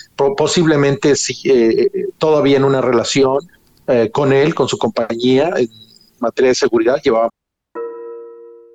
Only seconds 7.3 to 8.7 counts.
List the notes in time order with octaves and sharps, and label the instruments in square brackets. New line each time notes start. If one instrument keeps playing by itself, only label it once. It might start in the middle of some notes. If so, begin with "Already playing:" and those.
[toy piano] F4 A#4 D5